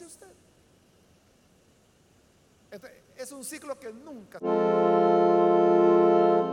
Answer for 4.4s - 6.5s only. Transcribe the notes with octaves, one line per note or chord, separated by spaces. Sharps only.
F3 G#3 C4 F4 A4